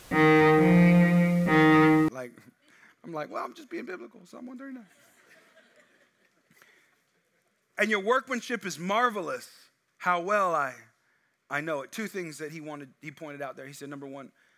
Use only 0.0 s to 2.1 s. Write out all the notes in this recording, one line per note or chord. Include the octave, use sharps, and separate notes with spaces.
D#3
F3
D#3